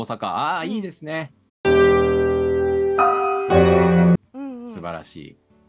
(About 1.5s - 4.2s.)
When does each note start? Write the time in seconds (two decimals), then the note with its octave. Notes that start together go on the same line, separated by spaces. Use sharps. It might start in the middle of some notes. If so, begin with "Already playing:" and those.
1.65 E1 G4
2.98 F5 F#5 D#6
3.50 F2 F#4 G4 C#5 D5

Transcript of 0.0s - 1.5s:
大阪。ああ、うん。いいですね。